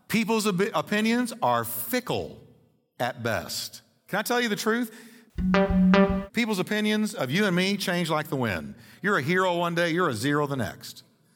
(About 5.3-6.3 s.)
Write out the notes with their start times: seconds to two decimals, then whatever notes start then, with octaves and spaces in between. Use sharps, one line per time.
5.38 F#3
5.54 G3
5.70 F#3
5.93 G3
6.09 G3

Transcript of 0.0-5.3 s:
People's opinions are fickle at best. Can I tell you the truth?